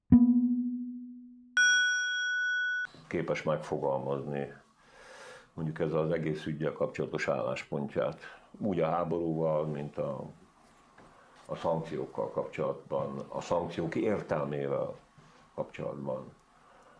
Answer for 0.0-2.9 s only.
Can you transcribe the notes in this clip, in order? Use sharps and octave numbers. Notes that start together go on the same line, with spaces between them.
A#3 B3
F#6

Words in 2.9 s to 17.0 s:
képes megfogalmazni mondjuk ez az egész ügyel kapcsolatos álláspontját, úgy a háborúval, mint a a szankciókkal kapcsolatban, a szankciók értelmével kapcsolatban,